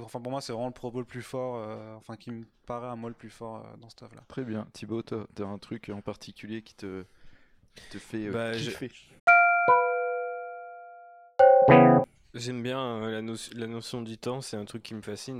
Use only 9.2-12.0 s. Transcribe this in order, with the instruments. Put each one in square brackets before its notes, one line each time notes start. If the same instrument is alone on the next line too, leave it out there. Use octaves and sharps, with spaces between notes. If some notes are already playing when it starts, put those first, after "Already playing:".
[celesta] F5 F6 D7
[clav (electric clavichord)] B4
[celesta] C5 C#5 G5
[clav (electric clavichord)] C#3 E3 B3